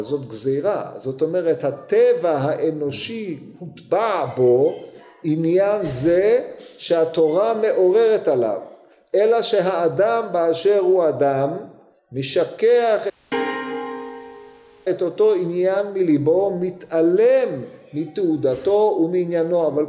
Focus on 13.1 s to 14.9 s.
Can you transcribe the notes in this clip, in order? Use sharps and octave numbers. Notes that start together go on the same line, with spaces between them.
C4 G#4 A#4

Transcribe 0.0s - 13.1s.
זאת גזירה. זאת אומרת, הטבע האנושי הוטבע בו עניין זה שהתורה מעוררת עליו, אלא שהאדם באשר הוא אדם משכח